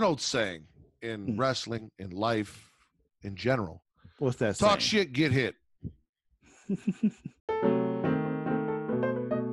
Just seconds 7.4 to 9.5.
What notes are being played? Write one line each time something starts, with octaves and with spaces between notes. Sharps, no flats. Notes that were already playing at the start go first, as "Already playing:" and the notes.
A4
C3 F#3 A3
D#3 A3 C4
C4
D#3 A3 C4
A4
B2 A3 B4
C5
B4
B2 A3 D#5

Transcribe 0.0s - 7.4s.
an old saying in Hmm. wrestling, in life, in general: What's that? talk saying? shit, get hit.